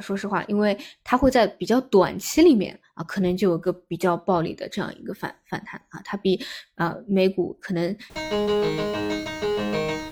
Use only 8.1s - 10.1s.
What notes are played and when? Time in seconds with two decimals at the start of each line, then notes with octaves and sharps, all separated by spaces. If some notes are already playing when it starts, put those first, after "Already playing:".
8.16 D#4
8.31 G#3
8.48 G#3
8.62 D#3
8.78 G#3
8.94 G#2
9.10 D#4
9.26 D#4
9.42 G#3
9.58 G#2
9.73 D#3
9.88 D#4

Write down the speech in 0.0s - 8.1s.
说实话，因为它会在比较短期里面啊，可能就有个比较暴力的这样一个反反弹啊，它比呃美股可能